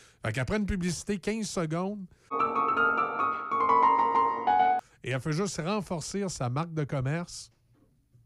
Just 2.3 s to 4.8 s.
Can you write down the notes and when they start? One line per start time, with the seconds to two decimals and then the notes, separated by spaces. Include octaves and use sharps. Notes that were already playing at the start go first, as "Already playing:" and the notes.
Already playing: C#6 D#6
2.39 D6 E6
2.55 C#6 D#6
2.68 E6
2.77 D#6 F6
2.98 D6 E6
3.19 C#6 D#6
3.51 C#6
3.60 C6
3.69 B5 C#6
3.83 A#5 C6
3.99 A#5 C6
4.15 A#5 C6
4.47 F#5 G#5
4.59 F#5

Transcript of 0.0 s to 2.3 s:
Fait qu'après une publicité, 15 secondes,